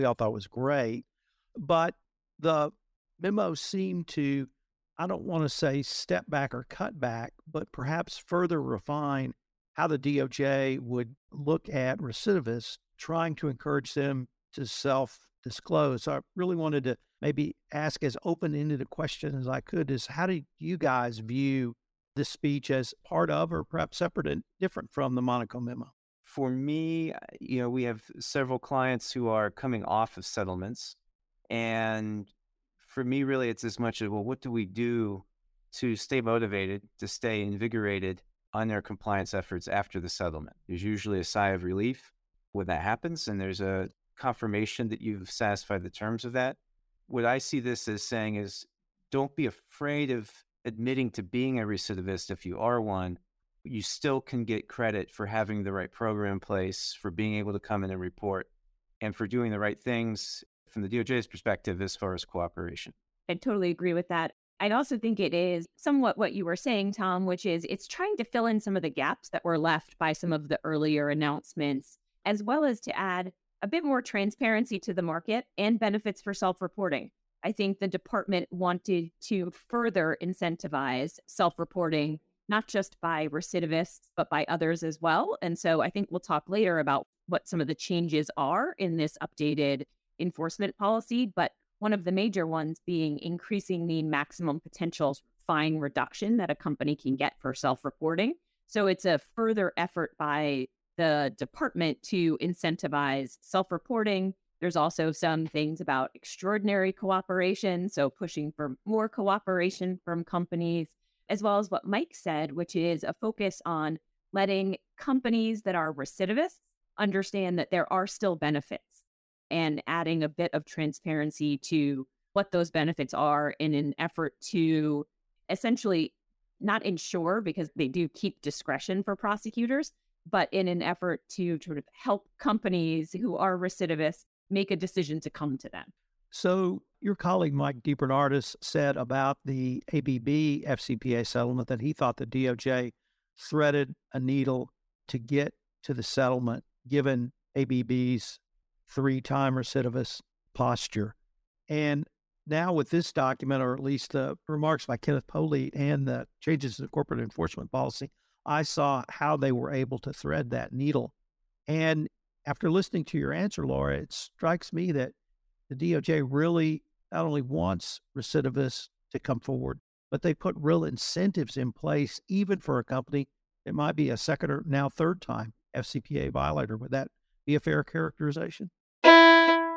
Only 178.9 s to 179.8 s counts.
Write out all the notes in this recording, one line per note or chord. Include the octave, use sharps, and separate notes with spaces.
E4